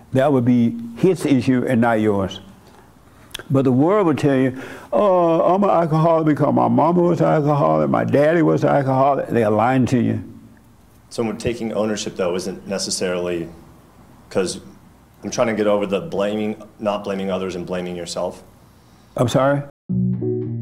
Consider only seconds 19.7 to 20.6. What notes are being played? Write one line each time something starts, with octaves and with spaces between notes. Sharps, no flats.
C#2 B2 F#3
A#2 A#3 D#4 F#4
A#2